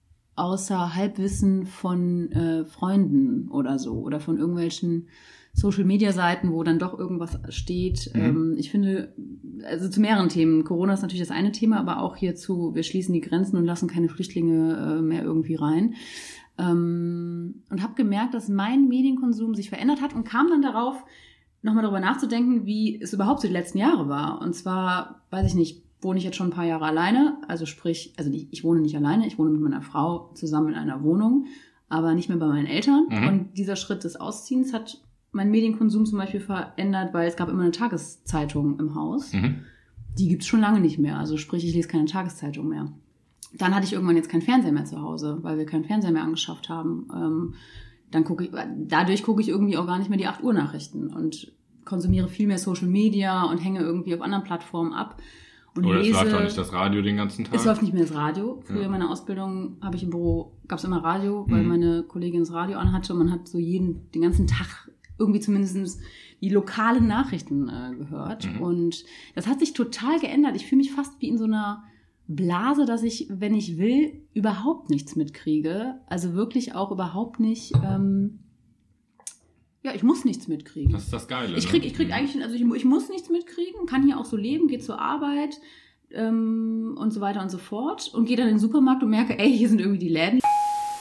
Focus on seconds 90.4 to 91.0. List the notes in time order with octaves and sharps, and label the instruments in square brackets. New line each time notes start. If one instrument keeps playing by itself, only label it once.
[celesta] G#5